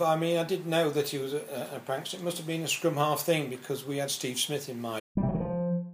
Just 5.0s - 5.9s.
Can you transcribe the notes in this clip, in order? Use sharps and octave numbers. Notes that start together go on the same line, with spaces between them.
G3
C3
F#3
D#3
F3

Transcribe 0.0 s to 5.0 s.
I mean, I did know that he was a, a prankster. It must have been a scrum half thing because we had Steve Smith in my